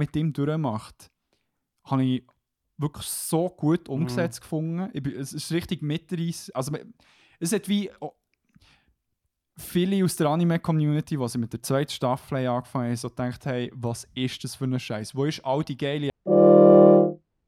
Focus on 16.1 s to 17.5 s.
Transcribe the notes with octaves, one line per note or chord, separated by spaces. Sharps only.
D#3 G3 F4 C5 D5